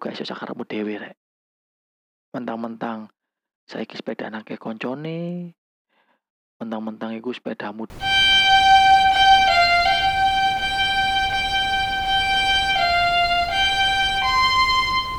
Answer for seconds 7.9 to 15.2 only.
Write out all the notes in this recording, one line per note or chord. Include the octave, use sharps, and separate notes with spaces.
G5
G5
F5
G5
G5
G5
G5
F5
G5
C6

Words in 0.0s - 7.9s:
gak iso sakarepmu dhewe rek. Mentang-mentang saiki sepeda nake koncone, mentang-mentang iku sepedamu